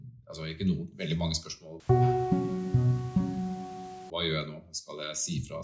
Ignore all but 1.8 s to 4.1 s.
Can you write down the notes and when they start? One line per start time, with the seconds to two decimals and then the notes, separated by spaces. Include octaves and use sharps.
1.89 B2 F#4
2.32 F#3 C#4
2.74 B2
3.16 F#3 C#4